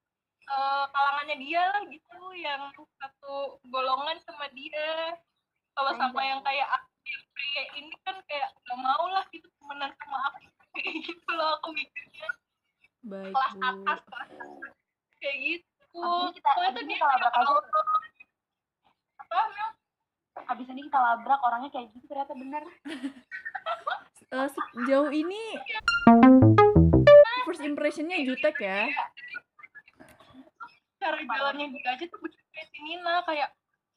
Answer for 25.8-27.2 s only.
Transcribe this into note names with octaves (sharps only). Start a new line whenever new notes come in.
F6
A#3
C4
A2
G#4
E2
C2
D5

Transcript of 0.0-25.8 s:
eh, kalangannya dia lah gitu yang satu golongan sama dia. Kalau sama yang kayak aku yang kayak ini kan kayak gak mau lah gitu temenan sama aku kayak gitu loh aku mikirnya Baik, kelas Bu. atas kelas atas kayak gitu Abis ini kita- Pokoknya abis tuh dia kita labrak kayak aja. apa Mel? Abis ini kita labrak orangnya kayak gitu ternyata bener. Eh, sejauh ini